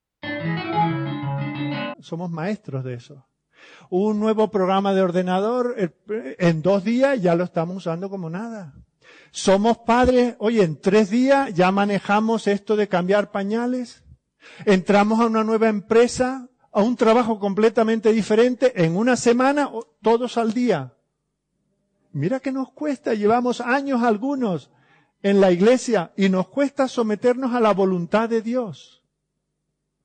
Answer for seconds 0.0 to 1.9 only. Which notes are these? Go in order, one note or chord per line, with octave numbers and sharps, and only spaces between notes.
A2 D4
E3
G#3
A2 F#4
E4
E3 G#3 G#4
E4
C#3
G#3 D4
C#3
G#3 D4
C#3 D4
G#3 B3 D4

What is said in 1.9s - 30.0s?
somos maestros de eso un nuevo programa de ordenador, eh, en dos días ya lo estamos usando como nada. Somos padres, oye, en tres días ya manejamos esto de cambiar pañales. Entramos a una nueva empresa, a un trabajo completamente diferente, en una semana, todos al día. Mira que nos cuesta, llevamos años algunos en la iglesia y nos cuesta someternos a la voluntad de Dios.